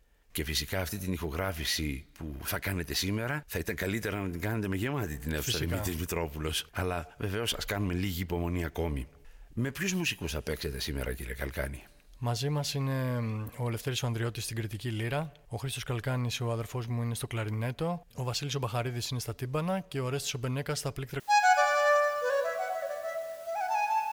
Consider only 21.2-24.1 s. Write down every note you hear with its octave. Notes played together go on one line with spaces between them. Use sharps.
G#5
F#5
D5
B4
C#5
E5
F#5
E5
C#5
D5
E5
E5
G#5
F#5
A5
G#5
A5